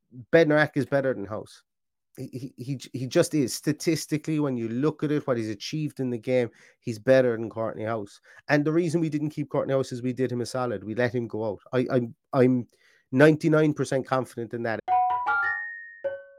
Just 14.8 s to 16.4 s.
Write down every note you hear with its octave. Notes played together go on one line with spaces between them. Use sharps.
F#5 B5
B5
G5 G#5 D6 F6
A6 A#6
C#5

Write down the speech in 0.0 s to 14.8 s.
Bednarek is better than Hause. He, he he just is statistically when you look at it, what he's achieved in the game, he's better than Kortney Hause. And the reason we didn't keep Kortney Hause is we did him a solid. We let him go out. I, I'm I'm 99% confident in that.